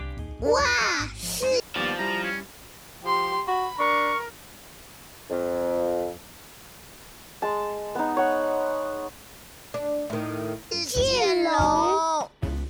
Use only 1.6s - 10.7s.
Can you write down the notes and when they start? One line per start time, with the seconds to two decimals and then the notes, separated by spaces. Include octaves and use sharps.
1.76 D#2 F3 G3 B3 D5
1.99 G3 E4 A#5
2.23 C#4
3.03 F3 G4 C6
3.48 F#4 B5
3.79 D4 A#4 C#6
5.30 F2
7.42 G#3 A5
7.95 B3 D#4
8.17 C#5 F#5
9.74 D4
10.10 A2 D#3